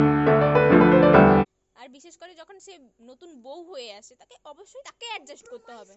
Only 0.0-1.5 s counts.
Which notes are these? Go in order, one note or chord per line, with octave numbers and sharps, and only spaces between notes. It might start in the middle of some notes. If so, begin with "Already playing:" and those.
Already playing: D2 D3 A3
D2 D3 A3 E5
D5
B4
D2 D3 F3 A3
B4
C5
D5
E2 D3 G3 E5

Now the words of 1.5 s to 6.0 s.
আর বিশেষ করে যখন সে নতুন বউ হয়ে আসে তাকে অবশ্যই তাকে অ্যাডজাস্ট করতে হবে।